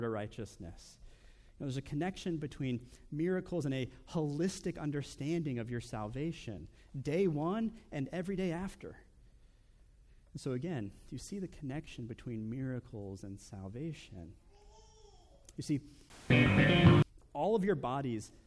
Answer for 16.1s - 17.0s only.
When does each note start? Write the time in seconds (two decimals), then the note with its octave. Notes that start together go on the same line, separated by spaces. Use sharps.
16.30 B2 D3
16.45 G1
16.57 G#2 C#3
16.69 F3
16.84 G#2 B2 D3 D#3